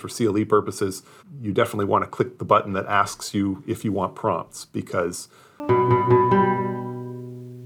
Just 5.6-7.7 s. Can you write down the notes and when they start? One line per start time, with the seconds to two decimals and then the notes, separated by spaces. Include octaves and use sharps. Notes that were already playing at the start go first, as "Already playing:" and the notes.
Already playing: D4
5.69 B2
5.91 B2
6.10 B2
6.31 G3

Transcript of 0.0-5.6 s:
for CLE purposes, you definitely want to click the button that asks you if you want prompts because